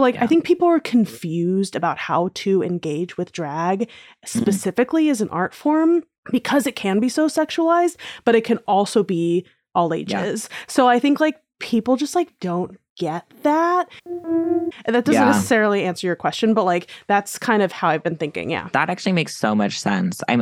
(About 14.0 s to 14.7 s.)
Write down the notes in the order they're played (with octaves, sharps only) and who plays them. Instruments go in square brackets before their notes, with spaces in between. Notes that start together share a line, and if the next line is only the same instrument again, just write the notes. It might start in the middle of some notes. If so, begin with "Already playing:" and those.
[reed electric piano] F4
E4
F4